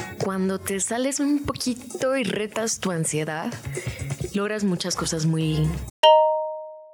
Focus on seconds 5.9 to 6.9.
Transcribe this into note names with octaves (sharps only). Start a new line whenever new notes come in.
D#5 A#5 G7